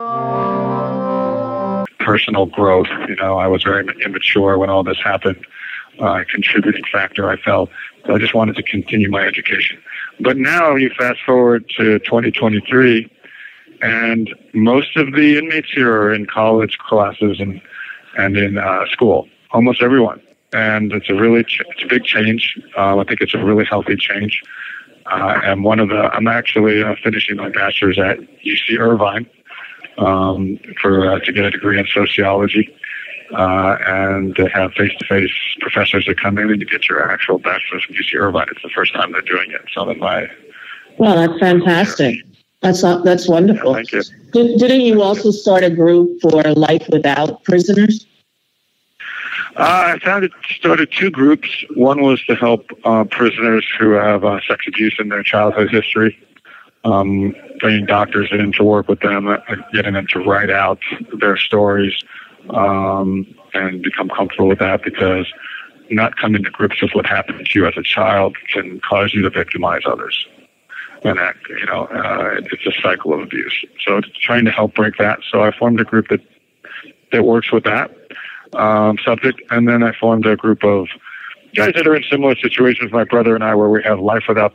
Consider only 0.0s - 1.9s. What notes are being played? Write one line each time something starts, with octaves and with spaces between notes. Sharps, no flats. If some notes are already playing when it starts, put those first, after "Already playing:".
Already playing: A#3
C3
G3
C3
D4
G3 C4
G3
G3
A#2
A#2
G3